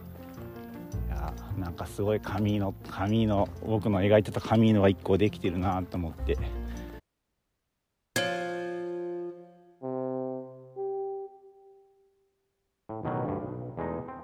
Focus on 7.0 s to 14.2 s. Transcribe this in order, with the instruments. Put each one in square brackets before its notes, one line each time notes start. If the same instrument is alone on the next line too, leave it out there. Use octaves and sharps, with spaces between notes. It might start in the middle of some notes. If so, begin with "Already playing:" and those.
[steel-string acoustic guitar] F3 [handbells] C#5 G#6
[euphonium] C3
G4
[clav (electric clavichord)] A2
A1 B2 D#3 F#3
D2 G2
B1
E2 G#3 A3 D#4
C4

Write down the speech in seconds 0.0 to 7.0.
いやなんかすごい紙の紙の僕の描いてた紙のが1個できてるなと思って。